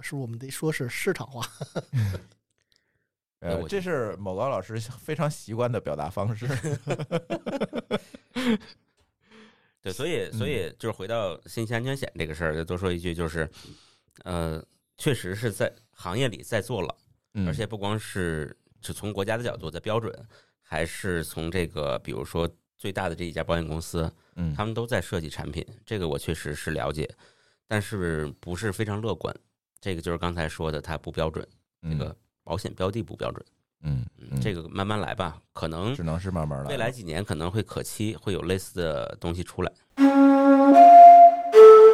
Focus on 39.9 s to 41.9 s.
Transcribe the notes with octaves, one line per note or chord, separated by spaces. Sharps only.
C#4
F5
A4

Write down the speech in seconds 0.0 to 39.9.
是不是我们得说是市场化？呃，这是某高老师非常习惯的表达方式，对，所以所以就是回到信息安全险这个事儿，再多说一句，就是，呃，确实是在行业里在做了，嗯而且不光是是从国家的角度在标准，还是从这个比如说最大的这一家保险公司，嗯他们都在设计产品，这个我确实是了解，但是不是非常乐观。这个就是刚才说的，它不标准，这个保险标的不标准。嗯嗯，这个慢慢来吧，可能只能是慢慢来，未来几年可能会可期，会有类似的东西出来。